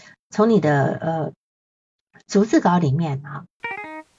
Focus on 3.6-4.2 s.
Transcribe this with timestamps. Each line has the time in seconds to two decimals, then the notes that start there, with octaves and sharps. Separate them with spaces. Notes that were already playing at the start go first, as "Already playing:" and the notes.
3.64 A#4
3.71 G4
3.77 G#4
3.84 D#4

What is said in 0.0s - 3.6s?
从你的呃逐字稿里面啊，